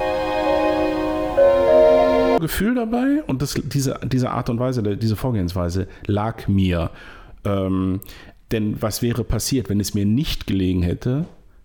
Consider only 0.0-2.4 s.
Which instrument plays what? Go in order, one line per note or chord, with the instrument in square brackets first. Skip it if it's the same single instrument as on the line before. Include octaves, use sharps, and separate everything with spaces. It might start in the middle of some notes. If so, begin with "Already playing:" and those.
Already playing: [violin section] D#4 F#4 C5 D#5 G#5
[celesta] C#5
[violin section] C4 F4 A#4 [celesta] C#5
[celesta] D#5
F5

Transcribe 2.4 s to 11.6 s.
Gefühl dabei und das, diese, diese Art und Weise, diese Vorgehensweise lag mir. Ähm, denn was wäre passiert, wenn es mir nicht gelegen hätte?